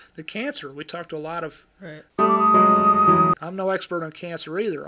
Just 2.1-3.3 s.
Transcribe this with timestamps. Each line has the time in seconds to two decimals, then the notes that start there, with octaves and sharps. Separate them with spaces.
2.19 G3 A3 D#6
2.28 D6
2.39 D#6
2.54 F#3 G#3
3.07 E3 F#3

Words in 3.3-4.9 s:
I'm no expert on cancer either.